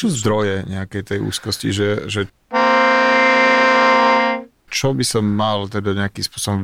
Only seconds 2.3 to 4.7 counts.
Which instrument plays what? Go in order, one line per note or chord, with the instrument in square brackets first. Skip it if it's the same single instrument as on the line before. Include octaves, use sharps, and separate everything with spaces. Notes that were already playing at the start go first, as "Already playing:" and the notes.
[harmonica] A#3 C4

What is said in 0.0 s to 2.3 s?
sú zdroje nejakej tej úzkosti? Že, že